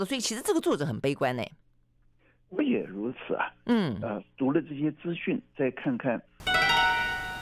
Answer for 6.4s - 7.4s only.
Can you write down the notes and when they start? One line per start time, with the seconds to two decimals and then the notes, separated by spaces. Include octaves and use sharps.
6.47 F#5
6.54 E5
6.62 G5
6.69 A#5
6.77 F#5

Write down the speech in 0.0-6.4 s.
所以其实这个作者很悲观呢。我也如此啊。嗯，呃，读了这些资讯，再看看。